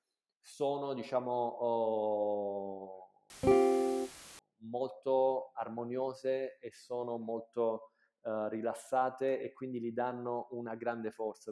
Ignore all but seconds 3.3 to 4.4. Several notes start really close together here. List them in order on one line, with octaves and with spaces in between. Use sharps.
C4 G4 F4